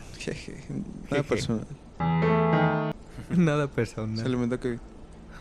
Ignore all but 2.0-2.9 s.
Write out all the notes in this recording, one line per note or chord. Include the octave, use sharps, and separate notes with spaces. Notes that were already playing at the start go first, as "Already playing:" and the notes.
Already playing: E2
A3
D#3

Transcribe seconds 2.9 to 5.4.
Nada Se personal. alimentó que.